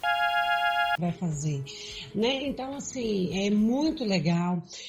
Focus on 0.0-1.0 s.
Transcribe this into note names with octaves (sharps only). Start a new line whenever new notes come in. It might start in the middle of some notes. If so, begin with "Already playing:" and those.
F5 G#5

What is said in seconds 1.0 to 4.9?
vai fazer, né? Então, assim, é muito legal.